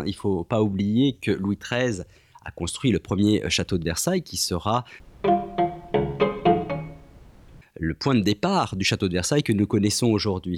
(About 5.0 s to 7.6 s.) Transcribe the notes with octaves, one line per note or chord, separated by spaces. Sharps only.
G3 F4
F3
C#2
C4 C#4 G#4 C5 C6
F2 G#2 F3
C#4